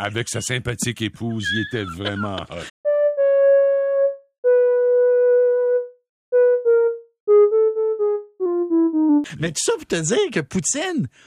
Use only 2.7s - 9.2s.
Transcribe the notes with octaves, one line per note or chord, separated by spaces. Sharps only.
D5
C#5
B4
B4
A#4
G#4
A4
A4
G#4
F#4
F4
E4
D#4
D4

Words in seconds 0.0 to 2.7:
Avec sa sympathique épouse, il était vraiment hot.